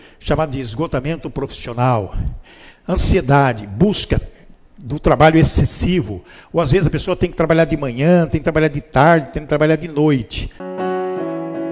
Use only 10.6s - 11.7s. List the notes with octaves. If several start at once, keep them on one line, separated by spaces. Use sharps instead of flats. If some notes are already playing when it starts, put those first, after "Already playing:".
Already playing: F#3 C#4 F#4
F#3 C#4 F#4
E3 C#4 E4
E3 C#4 E4